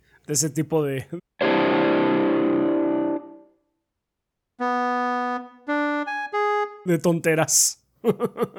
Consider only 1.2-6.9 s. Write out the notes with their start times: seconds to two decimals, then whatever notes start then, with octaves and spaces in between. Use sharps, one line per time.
1.41 D4 E4 G4 C5 C#5
4.60 B3
5.68 D4
6.07 G#5
6.33 G#4